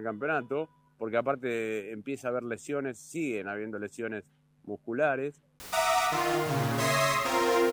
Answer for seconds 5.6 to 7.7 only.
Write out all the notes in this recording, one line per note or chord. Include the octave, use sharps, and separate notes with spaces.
E5 F#5 A#5 D6 D#6
D#3 F4
A#2 C#3
C#5 E5 C6 D#6 A#6 C7
C4 F4 A#4